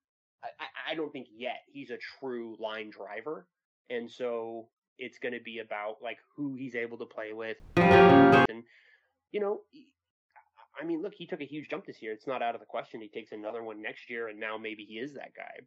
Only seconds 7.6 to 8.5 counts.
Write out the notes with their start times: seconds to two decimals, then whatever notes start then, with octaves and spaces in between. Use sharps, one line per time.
7.77 F3 G3
7.91 A#3 F4 G4 C#5
8.09 C#3
8.32 G#4 C5 C#5